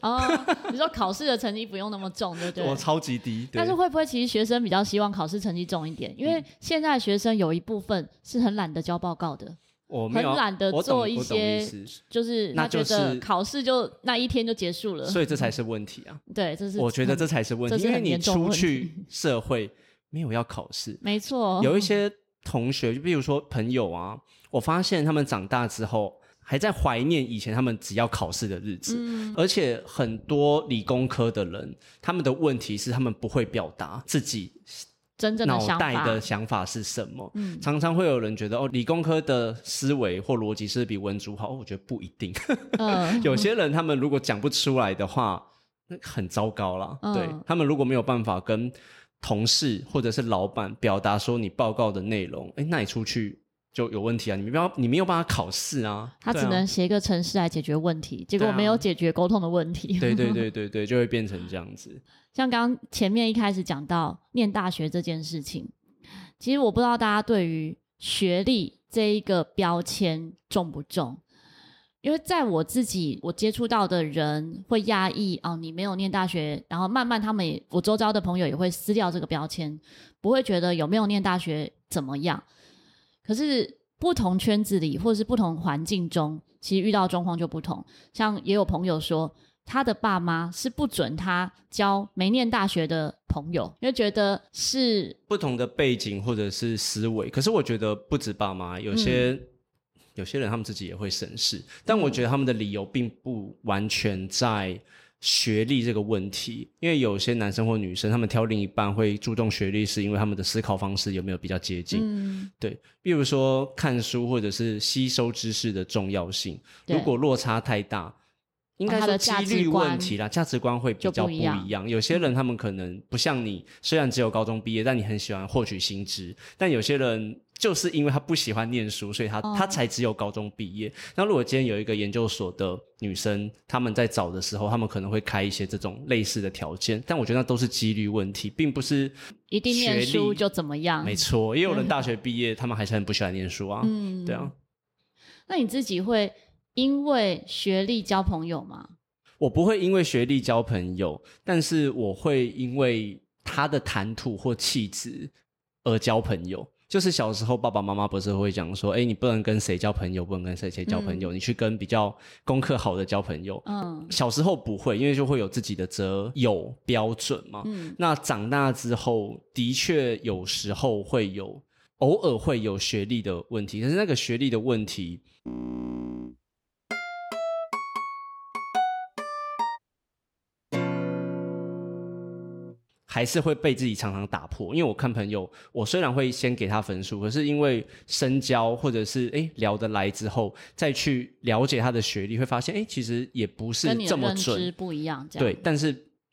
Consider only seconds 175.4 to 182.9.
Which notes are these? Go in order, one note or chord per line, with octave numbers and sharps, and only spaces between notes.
B1
F5
E5
C#6
C#6
C#6
F#5
D5
A#5
B2 F3 C#4 B4